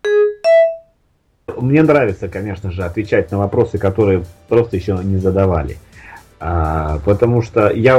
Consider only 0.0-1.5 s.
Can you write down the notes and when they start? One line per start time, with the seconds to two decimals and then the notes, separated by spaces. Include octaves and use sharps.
0.05 G#4
0.44 E5